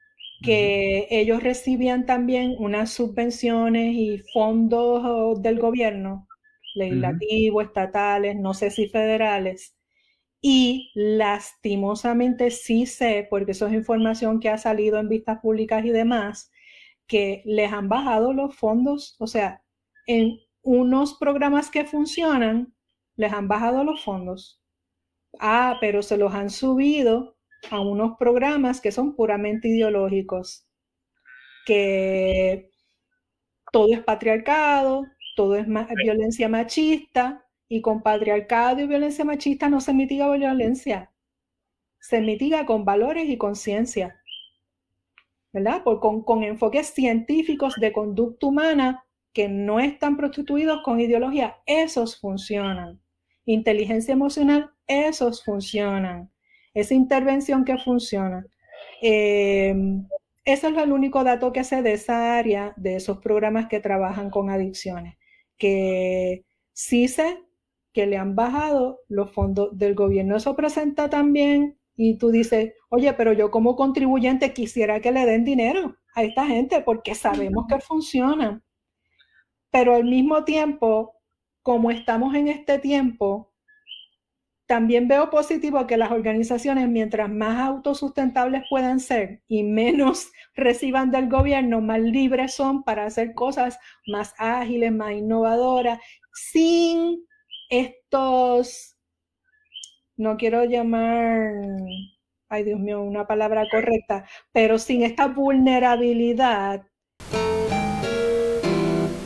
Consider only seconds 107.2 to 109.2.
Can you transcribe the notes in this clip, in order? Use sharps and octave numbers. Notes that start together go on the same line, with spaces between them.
F2 A3 A#5
D#2 A2 C3 G#3 G5
A#3 A#4 C#5 E5
E3 G3 B3 E4 F4